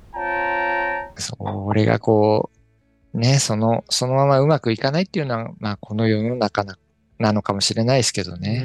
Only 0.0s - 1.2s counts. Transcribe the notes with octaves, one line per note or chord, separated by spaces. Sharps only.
C4 F4 C#5 G5 A5 A#5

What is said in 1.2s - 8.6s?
それがこう、ね、その、そのままうまくいかないっていうのは、まあこの世の中ななのかもしれないですけどね。